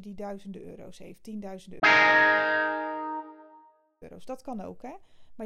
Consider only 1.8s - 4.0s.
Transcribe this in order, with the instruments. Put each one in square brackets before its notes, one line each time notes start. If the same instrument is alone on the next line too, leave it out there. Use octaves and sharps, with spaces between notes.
[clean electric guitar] D#4 G#4 A#4